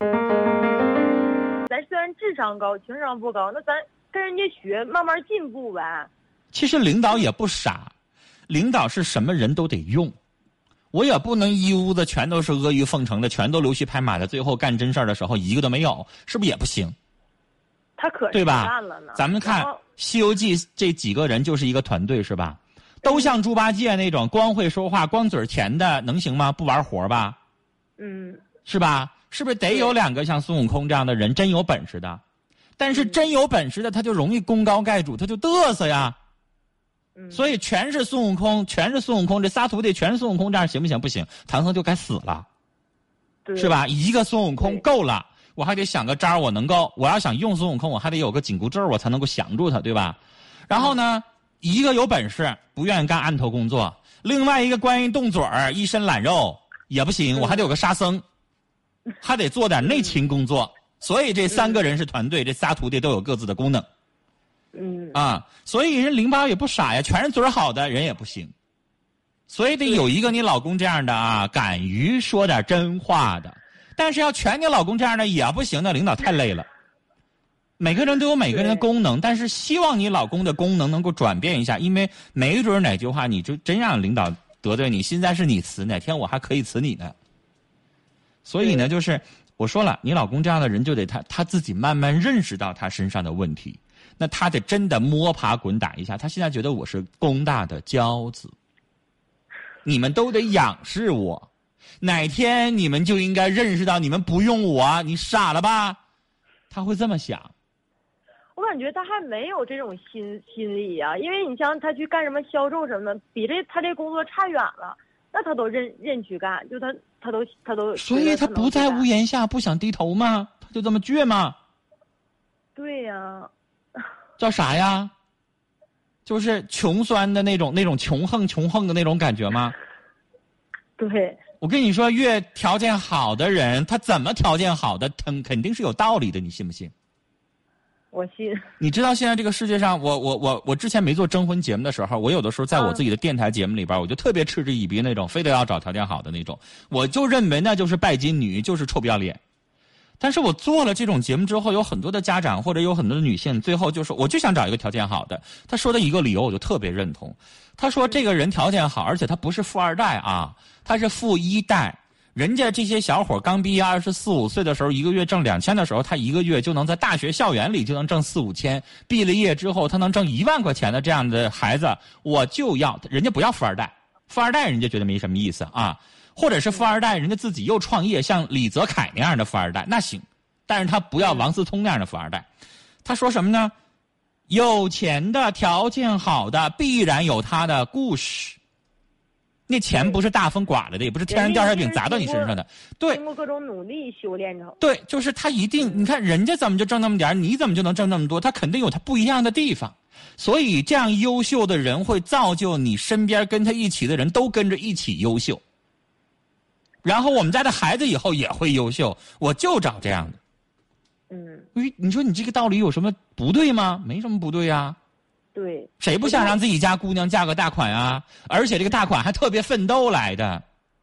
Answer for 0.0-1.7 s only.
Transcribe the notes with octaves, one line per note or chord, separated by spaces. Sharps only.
G#3
A#3
G#3
A#3
A#3
C4
D4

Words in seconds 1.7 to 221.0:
咱虽然智商高，情商不高，那咱跟人家学，慢慢进步呗。其实领导也不傻，领导是什么人都得用，我也不能一屋子全都是阿谀奉承的，全都溜须拍马的，最后干真事儿的时候一个都没有，是不是也不行？他可对吧？咱们看《西游记》这几个人就是一个团队，是吧？都像猪八戒那种光会说话、光嘴甜的，能行吗？不玩活吧？嗯，是吧？是不是得有两个像孙悟空这样的人，真有本事的？但是真有本事的，他就容易功高盖主，他就嘚瑟呀。所以全是孙悟空，全是孙悟空，这仨徒弟全是孙悟空，这样行不行？不行，唐僧就该死了，是吧？一个孙悟空够了，我还得想个招我能够，我要想用孙悟空，我还得有个紧箍咒，我才能够降住他，对吧？然后呢，一个有本事，不愿意干案头工作；另外一个关于动嘴儿，一身懒肉也不行，我还得有个沙僧，还得做点内勤工作。所以这三个人是团队，这仨徒弟都有各自的功能。嗯。啊，所以人领导也不傻呀，全是嘴好的人也不行，所以得有一个你老公这样的啊，敢于说点真话的，但是要全你老公这样的也不行那，领导太累了。每个人都有每个人的功能，但是希望你老公的功能能够转变一下，因为没准哪句话你就真让领导得罪你，现在是你辞，哪天我还可以辞你呢。所以呢，就是我说了，你老公这样的人就得他他自己慢慢认识到他身上的问题，那他得真的摸爬滚打一下。他现在觉得我是工大的骄子，你们都得仰视我，哪天你们就应该认识到你们不用我，你傻了吧？他会这么想。我感觉他还没有这种心心理呀、因为你像他去干什么销售什么的，比这他这工作差远了，那他都认认去干，就他他都他都。所以他不在屋檐。檐下，不想低头吗？他就这么倔吗？对呀、叫啥呀？就是穷酸的那种、那种穷横、穷横的那种感觉吗？对，我跟你说，越条件好的人，他怎么条件好的，肯肯定是有道理的，你信不信？我信。你知道现在这个世界上，我我我我之前没做征婚节目的时候，我有的时候在我自己的电台节目里边，我就特别嗤之以鼻那种，非得要找条件好的那种，我就认为那就是拜金女，就是臭不要脸。但是我做了这种节目之后，有很多的家长或者有很多的女性，最后就说我就想找一个条件好的。他说的一个理由我就特别认同，他说这个人条件好，而且他不是富二代啊，他是富一代。人家这些小伙刚毕业二十四五岁的时候，一个月挣两千的时候，他一个月就能在大学校园里就能挣四五千。毕了业之后，他能挣一万块钱的这样的孩子，我就要。人家不要富二代，富二代人家觉得没什么意思啊。或者是富二代，人家自己又创业，像李泽楷那样的富二代，那行。但是他不要王思聪那样的富二代。他说什么呢？有钱的、条件好的，必然有他的故事。那钱不是大风刮来的，也不是天上掉馅饼砸到你身上的。对经过各种努力修炼成。对，就是他一定，你看人家怎么就挣那么点儿你怎么就能挣那么多？他肯定有他不一样的地方。所以这样优秀的人会造就你身边跟他一起的人都跟着一起优秀。然后我们家的孩子以后也会优秀，我就找这样的。嗯，哎，你说你这个道理有什么不对吗？没什么不对呀、对，谁不想让自己家姑娘嫁个大款啊？而且这个大款还特别奋斗来的，